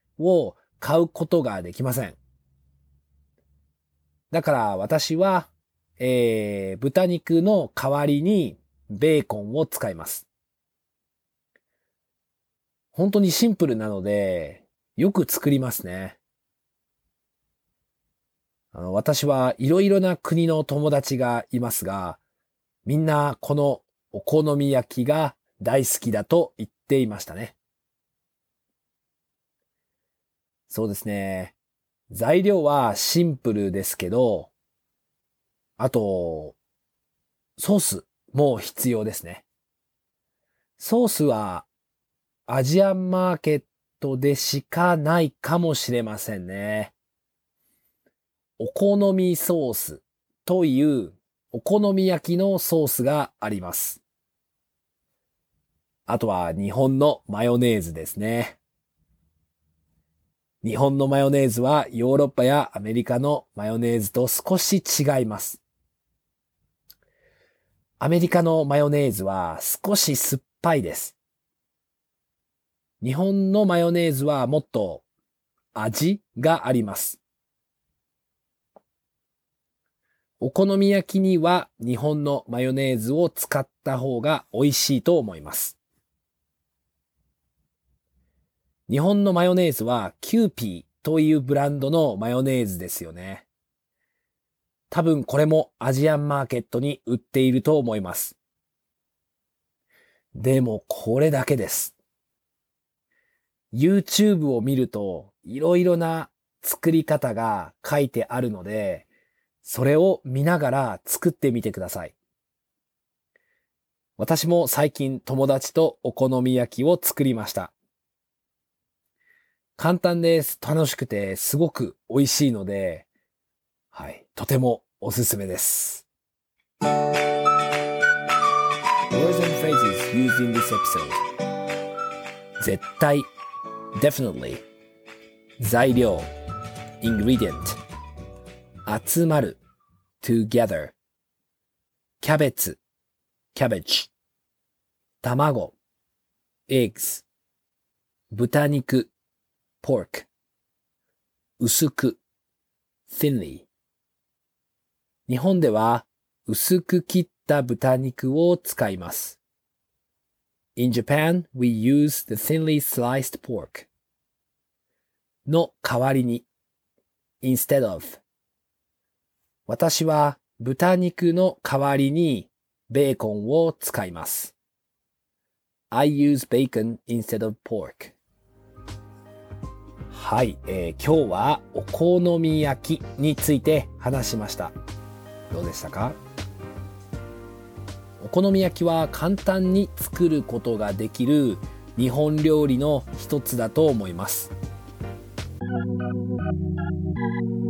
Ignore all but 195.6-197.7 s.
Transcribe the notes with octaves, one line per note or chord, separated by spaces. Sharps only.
G#2 F#3 B3 G#5
F#5
F5 G#5
D#5 F#5
F2 D#3 F#3 D#5 F#5
F5 G#5
A#2 F#3 A#3 G#5 B5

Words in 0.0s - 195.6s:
を買うことができません。だから私は、えー、豚肉の代わりにベーコンを使います。本当にシンプルなので、よく作りますね。あの私はいろいろな国の友達がいますが、みんなこのお好み焼きが大好きだと言っていましたね。そうですね。材料はシンプルですけど、あと、ソースも必要ですね。ソースはアジアンマーケットでしかないかもしれませんね。お好みソースというお好み焼きのソースがあります。あとは日本のマヨネーズですね。日本のマヨネーズはヨーロッパやアメリカのマヨネーズと少し違います。アメリカのマヨネーズは少し酸っぱいです。日本のマヨネーズはもっと味があります。お好み焼きには日本のマヨネーズを使った方が美味しいと思います。日本のマヨネーズはキューピーというブランドのマヨネーズですよね。多分これもアジアンマーケットに売っていると思います。でもこれだけです。YouTube を見るといろいろな 作り方が書いてあるので、それを見ながら作ってみてください。私も最近友達とお好み焼きを作りました。簡単です。楽しくてすごく美味しいので、はい、とてもおすすめです。Words and phrases used in this episode 絶対 definitely 材料 ingredient 集まる together キャベツ cabbage 卵 eggs 豚肉 pork 薄く thinly 日本では薄く切った豚肉を使います。In Japan, we use the thinly sliced pork の代わりに instead of 私は豚肉の代わりにベーコンを使います。I use bacon instead of pork. はい、えー、今日はお好み焼きについて話しました。どうでしたか？お好み焼きは簡単に作ることができる日本料理の一つだと思います。